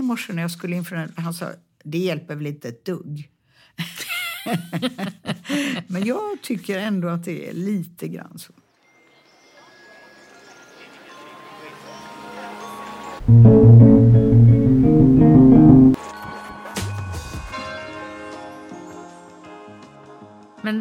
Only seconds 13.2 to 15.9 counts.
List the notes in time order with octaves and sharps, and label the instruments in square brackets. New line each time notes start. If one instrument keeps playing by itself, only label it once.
[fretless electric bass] A#2
A3 C#4
A#2
A3 C#4
A#2
A3 C#4
A#2
A3 C#4
C3
D#3 A#3
C3
D#3 A#3
C3
D#3 A#3
C3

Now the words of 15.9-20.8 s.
Men